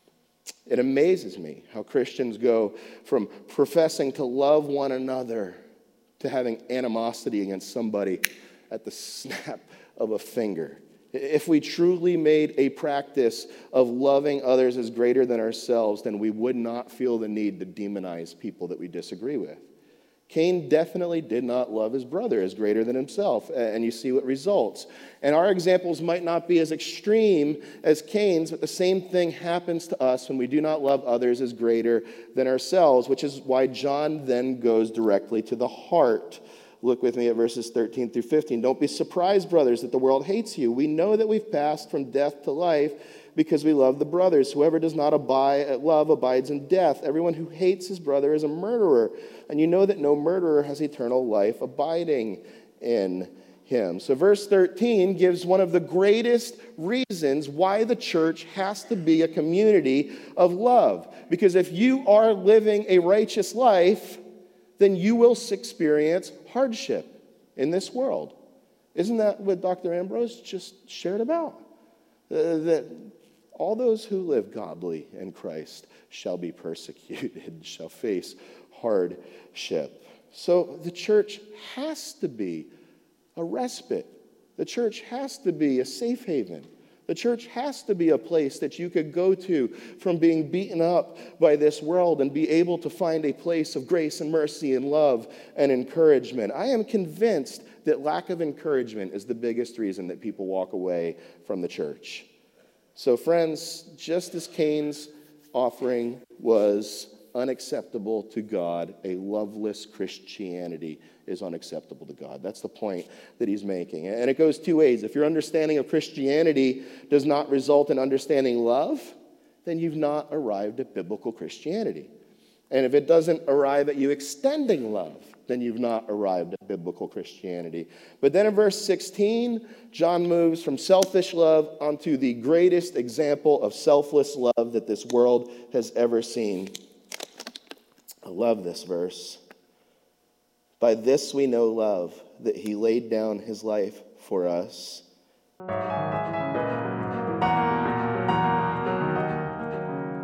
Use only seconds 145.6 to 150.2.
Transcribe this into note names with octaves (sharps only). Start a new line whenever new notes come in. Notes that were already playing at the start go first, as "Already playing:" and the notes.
Already playing: F#3
G#2 C#5 E5
F#3
E5 G#5
D#3
G#3 E5 G#5
E3
E5 G#5
C#3
A#2 B4 D#5
A#3
F#3
G#2
A#3
E3
E2 F#5 A#5
A#3
B2
A#2
A#3
F#3
E2 F#5 A#5
A#3
B2
A#3
F#3
D#3
D#2 D#5 F#5
A#3
D#3
A#3
F#3
C#3